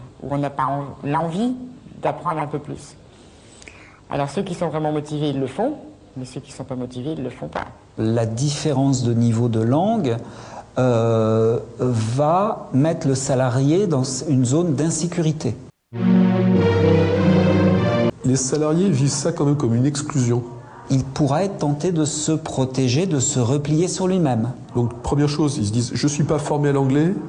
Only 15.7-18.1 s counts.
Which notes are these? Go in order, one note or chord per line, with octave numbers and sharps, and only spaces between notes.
A#2 F#3
G2 E3 A#4
B4
G2 D#3 F#3 C5
A#2 F3 D5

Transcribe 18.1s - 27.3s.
Les salariés vivent ça quand même comme une exclusion. Il pourra être tenté de se protéger, de se replier sur lui-même. Donc première chose, ils se disent je suis pas formé à l'anglais,